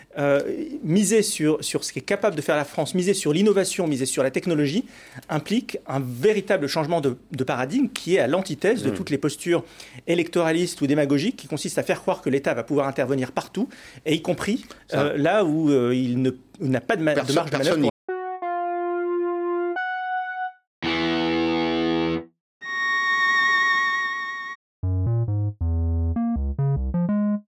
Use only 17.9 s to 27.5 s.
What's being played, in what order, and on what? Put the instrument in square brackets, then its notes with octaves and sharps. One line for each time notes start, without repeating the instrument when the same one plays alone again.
[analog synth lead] F#4
F4
F#5
[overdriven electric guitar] E2 E3
[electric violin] C#6 A#6
[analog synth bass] F#2
A#2
G#2
E2
A#3
C#2
C#3
C2
F3
G#3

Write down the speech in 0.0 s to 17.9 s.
euh, miser sur, sur ce qui est capable de faire la France, miser sur l'innovation, miser sur la technologie, implique un véritable changement de, de paradigme qui est à l'antithèse de mmh. toutes les postures électoralistes ou démagogiques qui consistent à faire croire que l'État va pouvoir intervenir partout, et y compris euh, là où il ne n'a pas de, ma personne, de marge de Personne n'y